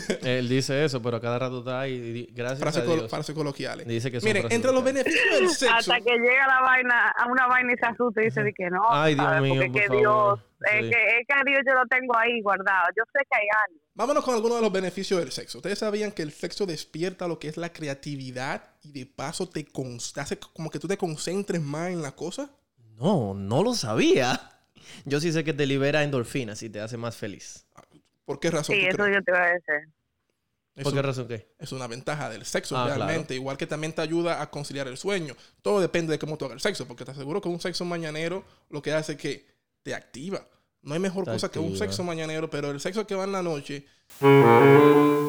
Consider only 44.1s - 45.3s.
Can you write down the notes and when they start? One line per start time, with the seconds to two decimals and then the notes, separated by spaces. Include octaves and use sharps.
44.23 C#3
44.42 A#2
44.60 C#3
44.76 D3
44.94 D3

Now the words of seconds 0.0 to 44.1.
Él dice eso, pero a cada rato está ahí. Gracias Frases, a Dios. frases coloquiales. Dice que son Miren, entre los beneficios del sexo... Hasta que llega la vaina, a una vaina y se asusta y dice de que no. Ay, Dios ¿sabes? mío, Porque por que favor. Dios, Sí. es, que, es que a Dios yo lo tengo ahí guardado. Yo sé que hay algo. Vámonos con algunos de los beneficios del sexo. Ustedes sabían que el sexo despierta lo que es la creatividad y de paso te hace como que tú te concentres más en la cosa. No, no lo sabía. Yo sí sé que te libera endorfinas y te hace más feliz. ¿Por qué razón? Sí, tú eso crees? yo te iba a decir. ¿Por qué razón qué? es una ventaja del sexo Ah, realmente. Igual que también te ayuda a conciliar el sueño. Todo depende de cómo tú hagas el sexo. Porque te aseguro que un sexo mañanero lo que hace es que te activa. No hay mejor Te cosa que un sexo mañanero, pero el sexo que va en la noche